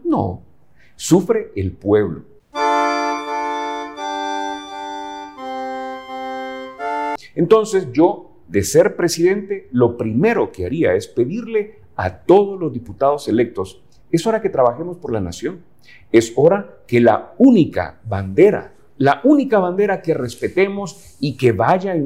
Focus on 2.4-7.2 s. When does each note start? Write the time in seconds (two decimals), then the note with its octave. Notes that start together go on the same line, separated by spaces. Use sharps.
2.54 D4 F4 A4 D6
3.26 D4 F4 A4
3.96 D4 G4 D6
4.67 D4 G4
5.37 C4 G4 C6
6.07 C4 G4
6.79 D4 A4 F5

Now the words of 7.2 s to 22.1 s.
Entonces yo, de ser presidente, lo primero que haría es pedirle a todos los diputados electos, es hora que trabajemos por la nación, es hora que la única bandera, la única bandera que respetemos y que vaya en